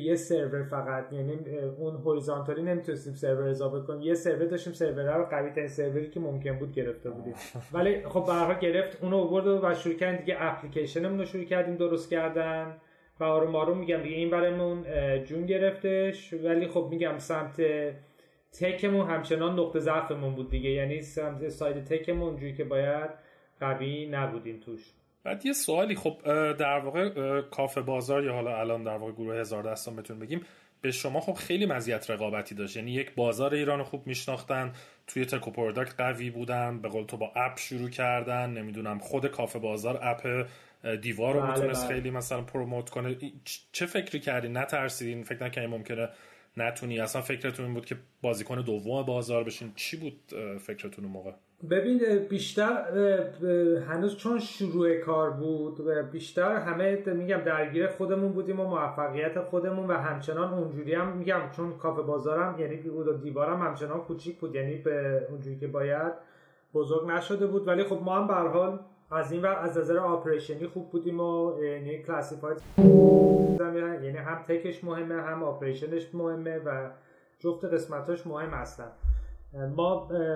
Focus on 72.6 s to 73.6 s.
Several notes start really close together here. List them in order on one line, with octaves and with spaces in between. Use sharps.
G3 F#3 D#3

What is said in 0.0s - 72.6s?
یه سرور فقط یعنی اون هوریزونتالی نمی‌تونستیم سرور اضافه کنیم. یه سرور داشتیم سرور رو قوی ترین سروری که ممکن بود گرفته بودیم. ولی خب به گرفت اونو آورد و شروع کردیم دیگه اپلیکیشنمون رو شروع کردیم درست کردن. و آروم آروم میگم دیگه این برامون جون گرفتش. ولی خب میگم سمت تکمون همچنان نقطه ضعفمون بود دیگه. یعنی ساید تکمون اونجوری که باید قوی نبودیم توش. بعد یه سوالی خب در واقع کافه بازار یا حالا الان در واقع گروه هزار دستان بتون بگیم به شما خب خیلی مزیت رقابتی داشت. یعنی یک بازار ایران خوب میشناختن توی tech product قوی بودن به قول تو با app شروع کردن نمی‌دونم خود کافه بازار app دیوار رو بله می‌تونست بله. خیلی مثلا promote کنه. چه فکری کردین؟ نترسیدین فکر نکنید ممکنه نتونی. اصلا فکرتون این بود که بازیکن دوم بازار بشین. چی بود فکرتون اون موقع؟ ببین بیشتر هنوز چون شروع کار بود و بیشتر همه میگم درگیر خودمون بودیم و موفقیت خودمون و همچنان اونجوری هم میگم چون کافه بازارم یعنی دیوارم همچنان کوچیک بود. یعنی به اونجوری که باید بزرگ نشده بود. ولی خب ما هم به حال از این از نظر آپریشنی خوب بودیم و یعنی کلاسیفاید